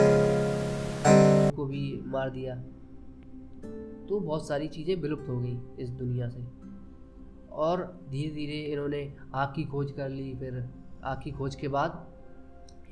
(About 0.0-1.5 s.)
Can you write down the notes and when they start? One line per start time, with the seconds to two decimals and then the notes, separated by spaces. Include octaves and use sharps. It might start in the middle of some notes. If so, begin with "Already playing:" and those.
Already playing: C#3 F3 G#3 B3 F5
1.05 D3 G3 C4 D#4 F#5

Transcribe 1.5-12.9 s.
को भी मार दिया। तो बहुत सारी चीज़ें विलुप्त हो गई इस दुनिया से। और धीरे धीरे इन्होंने आग की खोज कर ली, फिर आग की खोज के बाद